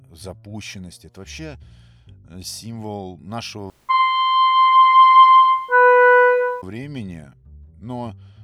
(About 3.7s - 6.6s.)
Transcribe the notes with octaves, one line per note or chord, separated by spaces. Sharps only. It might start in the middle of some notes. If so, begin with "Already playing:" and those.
C6
B4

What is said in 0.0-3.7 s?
запущенности. Это вообще э, символ нашего